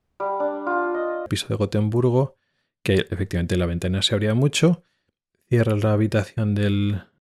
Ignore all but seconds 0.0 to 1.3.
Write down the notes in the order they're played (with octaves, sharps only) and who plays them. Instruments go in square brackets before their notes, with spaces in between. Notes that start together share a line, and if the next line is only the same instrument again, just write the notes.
[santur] G3
D4
F4
D#5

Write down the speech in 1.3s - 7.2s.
piso de Gotemburgo, que efectivamente la ventana se abría mucho, cierras la habitación del